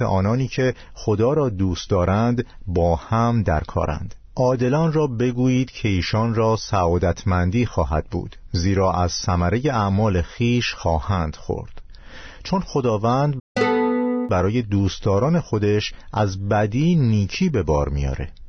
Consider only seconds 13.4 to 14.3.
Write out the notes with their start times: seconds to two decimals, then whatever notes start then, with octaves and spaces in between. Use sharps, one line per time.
13.56 B3 A4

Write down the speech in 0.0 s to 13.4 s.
آنانی که خدا را دوست دارند با هم در کارند. عادلان را بگویید که ایشان را سعادتمندی خواهد بود زیرا از ثمره اعمال خیش خواهند خورد. چون خداوند